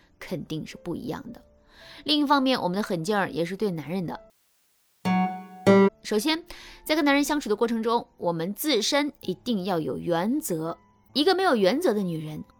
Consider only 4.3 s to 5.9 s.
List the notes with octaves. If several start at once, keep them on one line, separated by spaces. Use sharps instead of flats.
F#3
G3